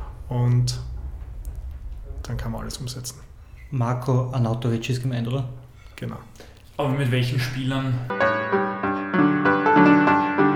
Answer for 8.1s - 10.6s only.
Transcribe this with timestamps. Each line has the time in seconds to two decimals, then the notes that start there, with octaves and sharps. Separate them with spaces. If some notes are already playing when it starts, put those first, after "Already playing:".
Already playing: A2 G3 B4
8.21 A2 C#5
8.52 G3
8.83 G2
9.14 F#3
9.19 D3
9.45 G2 B4
9.66 A4
9.76 D3 F#3
9.86 D4
10.07 G2 D4
10.38 D3 G3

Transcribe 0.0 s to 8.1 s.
und dann kann man alles umsetzen. Marco Anautovic ist gemeint, oder? Genau. Aber mit welchen Spielern